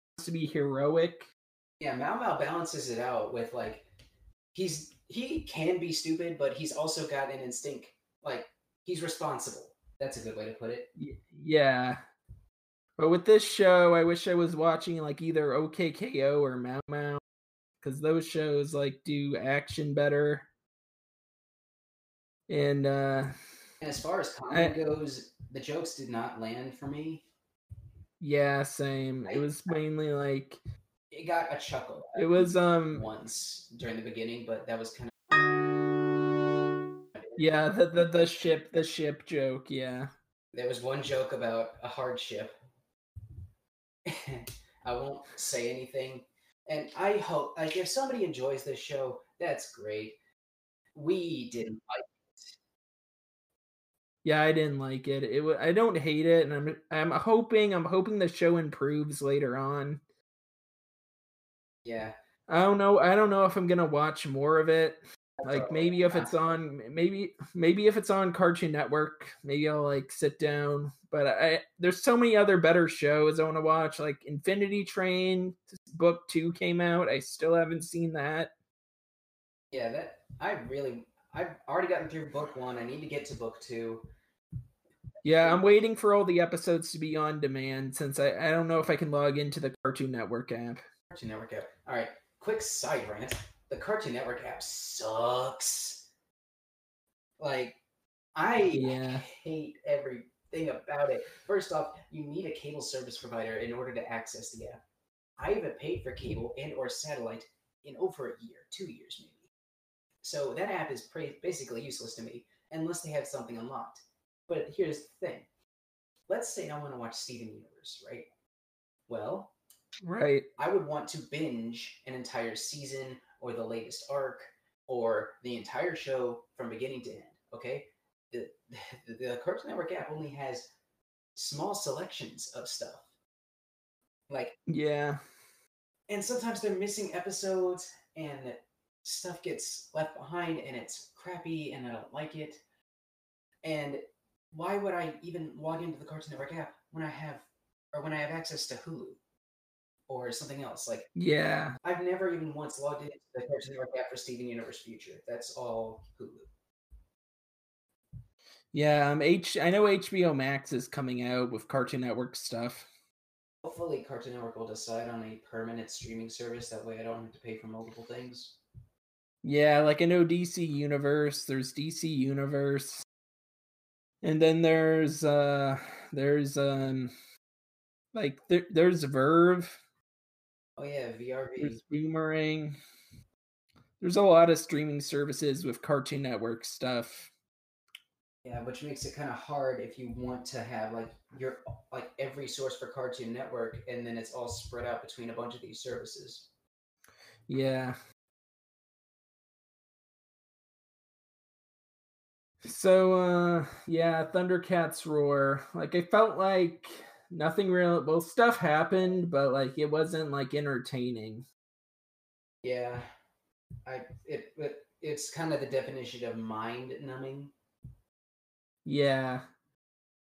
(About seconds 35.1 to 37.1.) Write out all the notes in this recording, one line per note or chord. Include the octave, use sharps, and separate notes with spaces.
D3 F#4 D#6 G#6 A#6